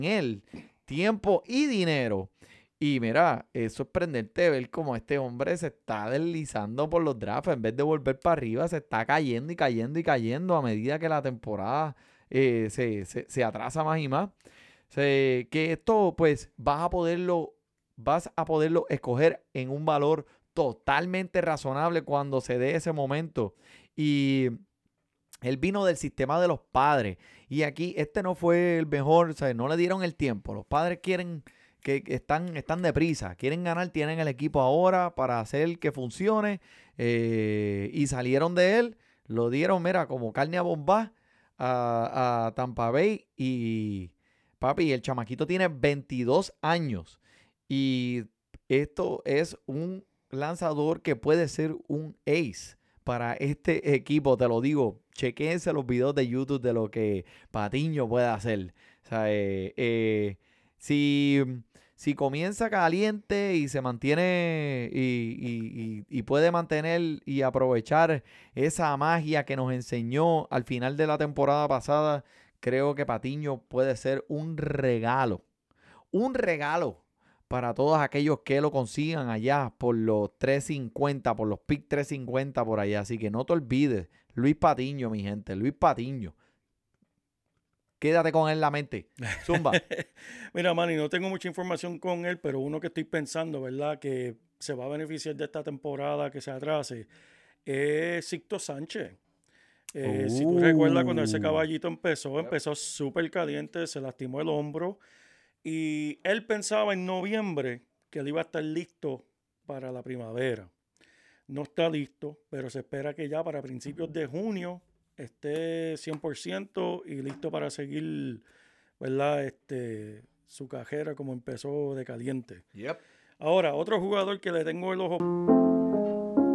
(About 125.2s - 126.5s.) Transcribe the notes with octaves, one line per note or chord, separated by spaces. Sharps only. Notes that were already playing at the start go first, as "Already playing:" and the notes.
Already playing: F3
A3 C4
G#3
C#4 F4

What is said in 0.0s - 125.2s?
él tiempo y dinero. Y mira, es sorprendente ver cómo este hombre se está deslizando por los drafts. En vez de volver para arriba, se está cayendo y cayendo y cayendo a medida que la temporada eh, se, se- se atrasa más y más. Que esto, pues, vas a poderlo, vas a poderlo escoger en un valor totalmente razonable cuando se dé ese momento. Y él vino del sistema de los padres. Y aquí este no fue el mejor, o sea, no le dieron el tiempo. Los padres quieren que están, están deprisa, quieren ganar, tienen el equipo ahora para hacer que funcione. eh, y salieron de él, lo dieron, mira, como carne a bomba a, a Tampa Bay. Y papi, el chamaquito tiene 22 años. Y esto es un lanzador que puede ser un ace para este equipo. Te lo digo, chequense los videos de YouTube de lo que Patiño puede hacer. O sea, eh, eh, si, si comienza caliente y se mantiene y, y- y- puede mantener y aprovechar esa magia que nos enseñó al final de la temporada pasada, creo que Patiño puede ser un regalo. Un regalo para todos aquellos que lo consigan allá por los 350, por los pick 350 por allá. Así que no te olvides, Luis Patiño, mi gente, Luis Patiño. Quédate con él en la mente. Zumba. Mira, Manny, no tengo mucha información con él, pero uno que estoy pensando, ¿verdad? Que se va a beneficiar de esta temporada que se atrase, es Sixto Sánchez. Eh, Si tú Uh. recuerdas cuando ese caballito empezó, empezó súper caliente, se lastimó el hombro y él pensaba en noviembre que él iba a estar listo para la primavera. No está listo, pero se espera que ya para principios de junio esté 100% y listo para seguir, ¿verdad? Este, su cajera como empezó de caliente. Yep. Ahora, otro jugador que le tengo el ojo